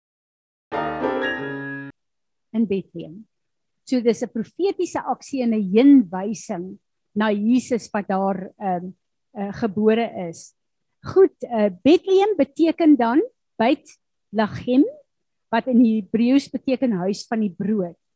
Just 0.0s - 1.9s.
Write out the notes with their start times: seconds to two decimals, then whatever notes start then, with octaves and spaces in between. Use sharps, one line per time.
0.72 D#2 A4 D5 D#5 F5 A#5
1.00 C4 D4 E4 G4 A4 A#4
1.22 G#6 A#6 F7
1.37 C#3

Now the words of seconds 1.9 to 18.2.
In Bethlehem. So dis 'n profetiese aksie en 'n heenwysing na Jesus wat daar ehm um, uh, gebore is. Goed, uh, Bethlehem beteken dan byt Lachem wat in Hebreëus beteken huis van die brood.